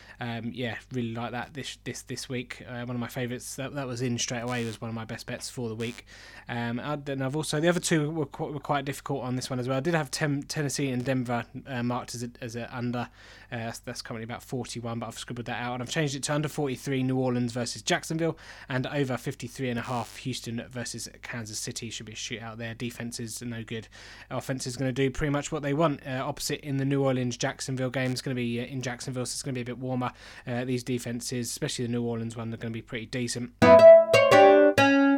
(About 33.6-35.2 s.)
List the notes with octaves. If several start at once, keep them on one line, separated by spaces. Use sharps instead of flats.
F#2 B3 E4
E5
C5 C#5
D4 G4 C#5
C#4